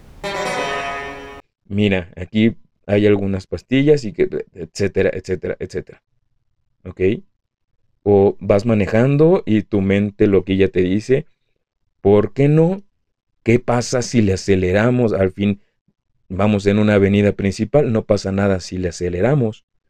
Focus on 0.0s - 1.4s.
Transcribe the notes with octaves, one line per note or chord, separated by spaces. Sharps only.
G3
F#3
B3
C#3